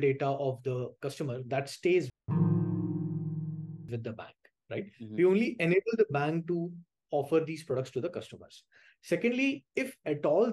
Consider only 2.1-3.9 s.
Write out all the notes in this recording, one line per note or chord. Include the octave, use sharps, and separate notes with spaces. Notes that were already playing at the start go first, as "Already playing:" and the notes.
A2 D3 D#3 F3